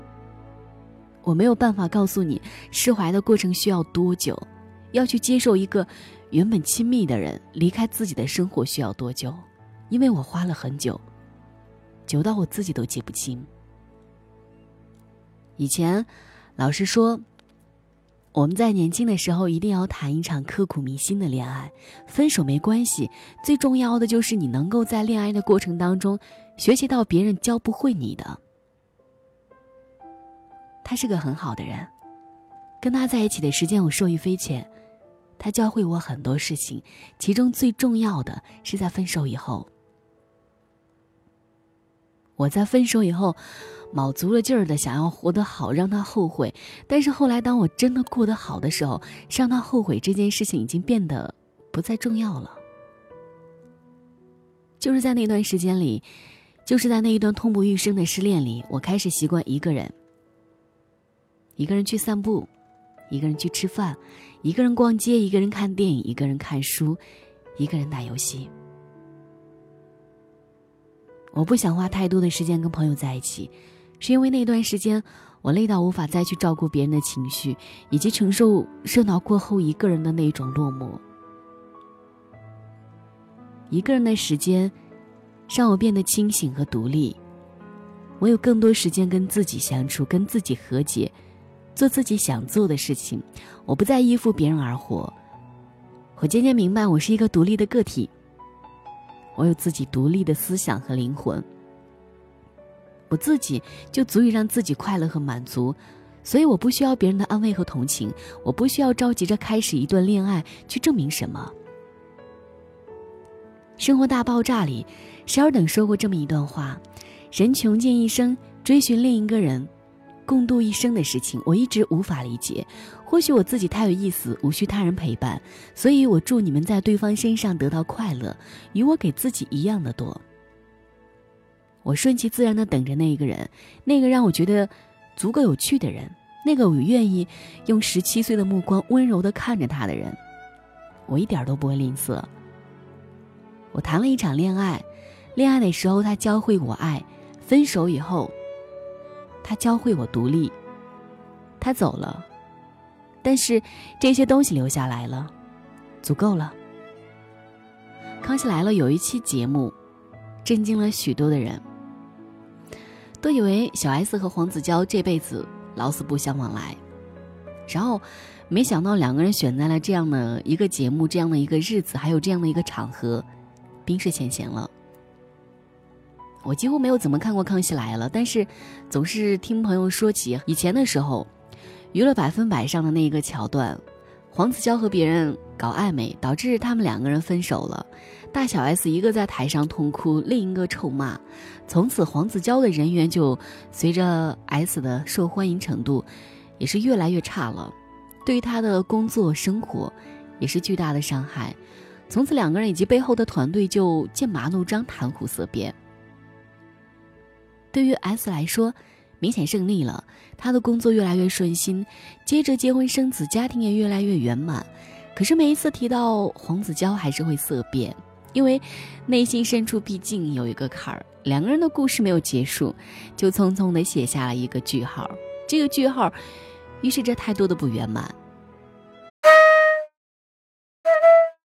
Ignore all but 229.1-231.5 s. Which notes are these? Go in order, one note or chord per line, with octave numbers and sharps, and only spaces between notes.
D#5
E5
D#5
E5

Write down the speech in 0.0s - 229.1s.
我没有办法告诉你，释怀的过程需要多久，要去接受一个。原本亲密的人离开自己的生活需要多久？因为我花了很久，久到我自己都记不清。以前，老师说，我们在年轻的时候一定要谈一场刻骨铭心的恋爱，分手没关系，最重要的就是你能够在恋爱的过程当中学习到别人教不会你的。他是个很好的人，跟他在一起的时间我受益匪浅。他教会我很多事情，其中最重要的是在分手以后。我在分手以后，卯足了劲儿的想要活得好，让他后悔。但是后来，当我真的过得好的时候，让他后悔这件事情已经变得不再重要了。就是在那段时间里，就是在那一段痛不欲生的失恋里，我开始习惯一个人，一个人去散步。一个人去吃饭，一个人逛街，一个人看电影，一个人看书，一个人打游戏。我不想花太多的时间跟朋友在一起，是因为那段时间我累到无法再去照顾别人的情绪，以及承受热闹过后一个人的那种落寞。一个人的时间，让我变得清醒和独立。我有更多时间跟自己相处，跟自己和解，做自己想做的事情。我不再依附别人而活。我渐渐明白，我是一个独立的个体。我有自己独立的思想和灵魂。我自己就足以让自己快乐和满足，所以我不需要别人的安慰和同情。我不需要着急着开始一段恋爱去证明什么。《生活大爆炸》里，希尔等说过这么一段话：人穷尽一生追寻另一个人，共度一生的事情，我一直无法理解。或许我自己太有意思，无需他人陪伴，所以我祝你们在对方身上得到快乐，与我给自己一样的多。我顺其自然的等着那一个人，那个让我觉得足够有趣的人，那个我愿意用十七岁的目光温柔的看着他的人，我一点都不会吝啬。我谈了一场恋爱，恋爱的时候他教会我爱，分手以后，他教会我独立。他走了，但是这些东西留下来了，足够了。康熙来了有一期节目，震惊了许多的人，都以为小 S 和黄子佼这辈子老死不相往来，然后没想到两个人选在了这样的一个节目，这样的一个日子，还有这样的一个场合。冰释前嫌了。我几乎没有怎么看过《康熙来了》，但是总是听朋友说起以前的时候，《娱乐百分百》上的那一个桥段，黄子佼和别人搞暧昧，导致他们两个人分手了。大小 S 一个在台上痛哭，另一个臭骂。从此，黄子佼的人缘就 随着 S 的受欢迎程度，也是越来越差了，对于他的工作生活也是巨大的伤害。从此，两个人以及背后的团队就剑拔弩张、谈虎色变。对于 S 来说，明显胜利了，他的工作越来越顺心，接着结婚生子，家庭也越来越圆满。可是每一次提到黄子佼，还是会色变，因为内心深处毕竟有一个坎儿。两个人的故事没有结束，就匆匆的写下了一个句号。这个句号，预示着太多的不圆满。